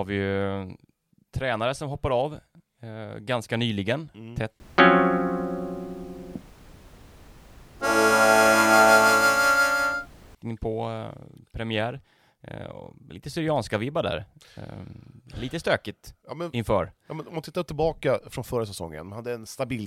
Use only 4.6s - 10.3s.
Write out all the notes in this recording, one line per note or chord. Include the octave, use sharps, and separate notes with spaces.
F3 F#3 C4 C#4
A2 C#4 D4 F5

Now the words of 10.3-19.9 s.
in på eh, premiär. Eh, lite Syrianska vibbar där. Eh, lite stökigt Ja, men, inför. ja, men om man tittar tillbaka från förra säsongen, man hade en stabil